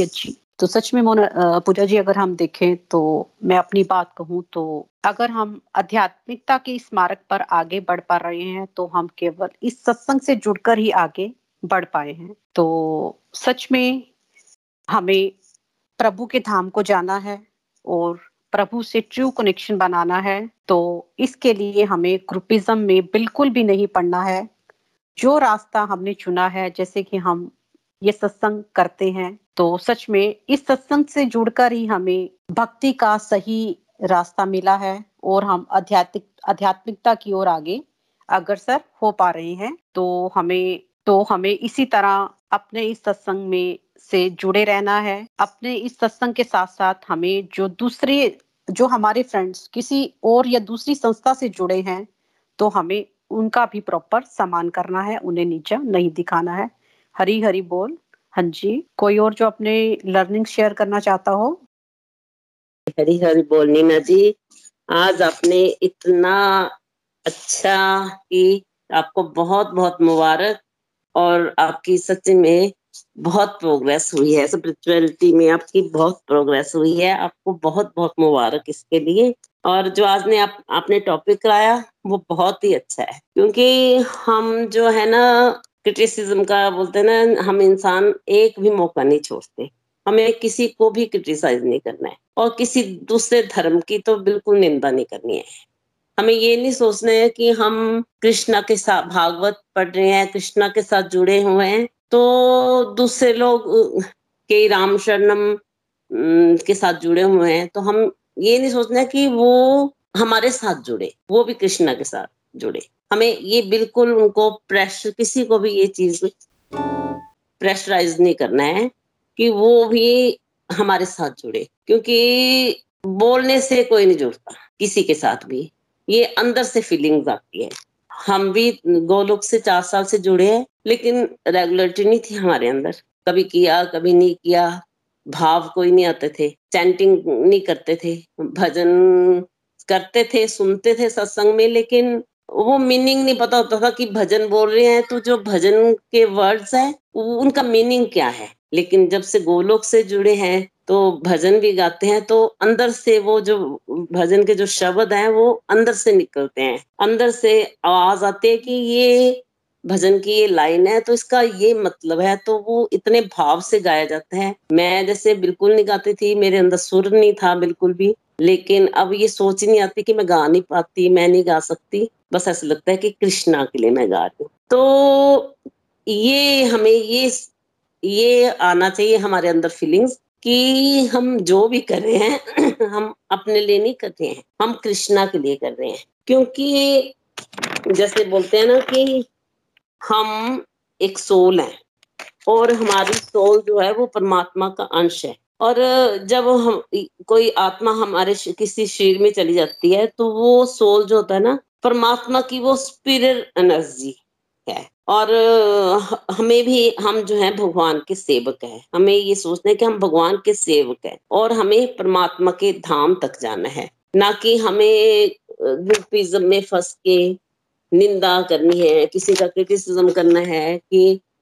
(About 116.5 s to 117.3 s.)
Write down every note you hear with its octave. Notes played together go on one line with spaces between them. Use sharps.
F2 C3 C#4 D4 G#4 A5 C#6